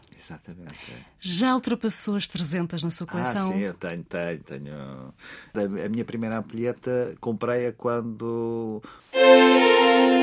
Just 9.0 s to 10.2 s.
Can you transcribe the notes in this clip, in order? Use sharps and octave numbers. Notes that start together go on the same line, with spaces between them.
C4 F4 A4 C5
A#4